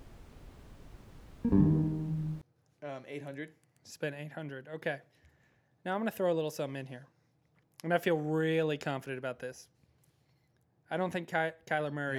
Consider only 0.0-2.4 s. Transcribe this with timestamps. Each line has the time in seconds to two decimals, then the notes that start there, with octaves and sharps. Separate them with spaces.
1.45 A#3
1.52 G2
1.60 D#3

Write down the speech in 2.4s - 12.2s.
Um, eight hundred. Spent 800. Okay. Now I'm going to throw a little something in here. And I feel really confident about this. I don't think Ky- Kyler Murray.